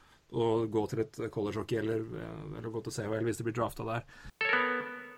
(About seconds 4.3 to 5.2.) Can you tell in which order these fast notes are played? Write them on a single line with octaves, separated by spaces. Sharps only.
A4 C#5 A#4 B3